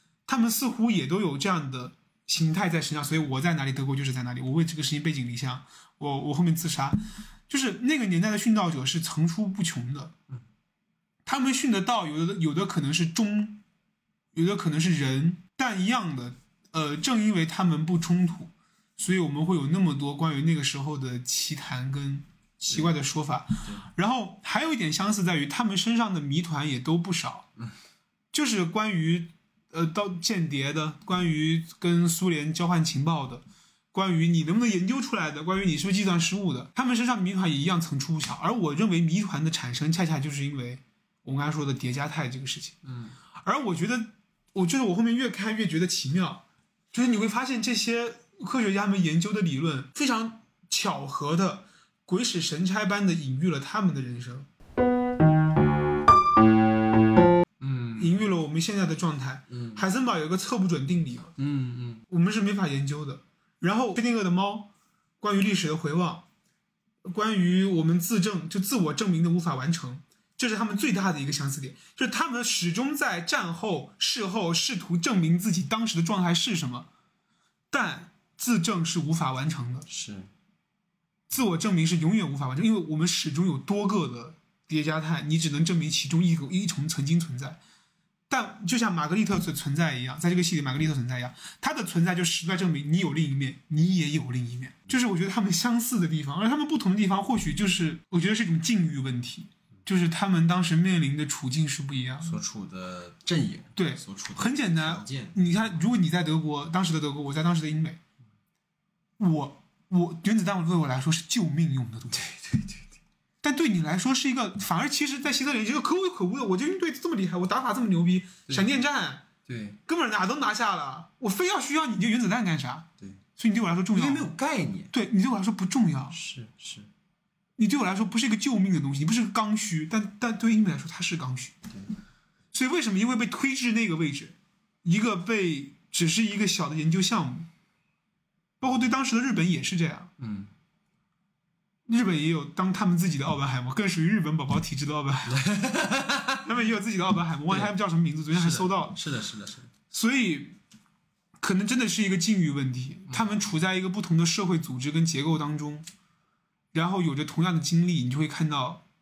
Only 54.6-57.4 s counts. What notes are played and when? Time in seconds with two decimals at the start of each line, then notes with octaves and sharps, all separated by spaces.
54.78 B3
55.20 D#3
55.57 D2
56.08 D6
56.37 A2
56.93 A2
57.17 F3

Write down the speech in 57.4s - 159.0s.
嗯。隐喻了我们现在的状态。嗯。海森堡有一个测不准定理嘛，嗯嗯。我们是没法研究的。然后薛定谔的猫，关于历史的回望，关于我们自证就自我证明的无法完成，这是他们最大的一个相似点，就是他们始终在战后、事后试图证明自己当时的状态是什么，但自证是无法完成的，是，自我证明是永远无法完成，因为我们始终有多个的叠加态，你只能证明其中一个一重曾经存在。但就像玛格丽特存存在一样，在这个戏里，玛格丽特存在一样，它的存在就实在证明你有另一面，你也有另一面。就是我觉得他们相似的地方，而他们不同的地方，或许就是我觉得是一种境遇问题，就是他们当时面临的处境是不一样的。所处的阵营，对所处的很简单你看，如果你在德国，当时的德国，我在当时的英美，我我原子弹对我来说是救命用的东西。但对你来说是一个，反而其实，在希特勒这个可有可无的。我这军队这么厉害，我打法这么牛逼，闪电战对根本哪都拿下了，我非要需要你这原子弹干啥？对，所以你对我来说重要？因为没有概念。对你对我来说不重要，是是，你对我来说不是一个救命的东西，你不是个刚需，但但对于你来说它是刚需。对所以为什么因为被推至那个位置，一个被只是一个小的研究项目，包括对当时的日本也是这样。嗯，日本也有当他们自己的奥本海默，更属于日本宝宝体质的奥本海默，他们也有自己的奥本海默，忘记他们叫什么名字，昨天还搜到了。是的，是的，是的，所以，可能真的是一个境遇问题。他们处在一个不同的社会组织跟结构当中，然后有着同样的经历，你就会看到，